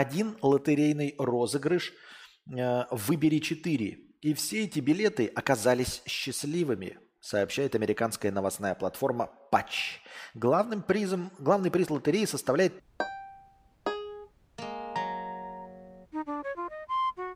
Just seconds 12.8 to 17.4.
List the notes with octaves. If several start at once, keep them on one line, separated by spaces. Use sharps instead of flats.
G5
G#4
G#3 A#3
F#3 A#5
D#4
D4
C#5
F4
D#5
C6
F#4